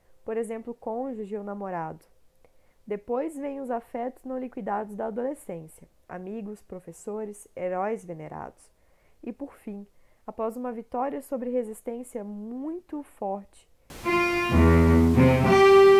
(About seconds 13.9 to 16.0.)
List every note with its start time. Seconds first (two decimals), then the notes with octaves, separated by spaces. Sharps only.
14.05 F4
14.53 E2
15.16 C3
15.48 G4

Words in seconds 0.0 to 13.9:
por exemplo, cônjuge ou namorado. Depois vêm os afetos não liquidados da adolescência, amigos, professores, heróis venerados. E por fim, após uma vitória sobre resistência muito forte,